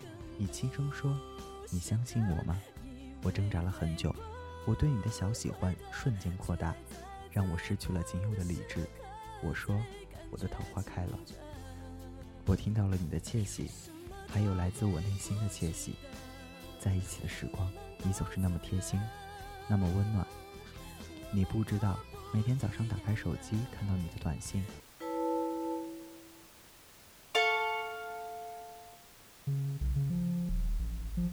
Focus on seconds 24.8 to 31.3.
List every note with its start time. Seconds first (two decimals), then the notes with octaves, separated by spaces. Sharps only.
25.00 E4 B4 C#5 A5
27.35 A4 F5 C#6
29.47 C#3
29.81 B1
29.96 C#3
30.10 F3
30.49 D#1
30.79 A1
31.17 F3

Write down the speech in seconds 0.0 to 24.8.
你轻声说，你相信我吗？我挣扎了很久，我对你的小喜欢瞬间扩大，让我失去了仅有的理智。我说，我的桃花开了。我听到了你的窃喜。还有来自我内心的窃喜，在一起的时光，你总是那么贴心，那么温暖。你不知道，每天早上打开手机看到你的短信，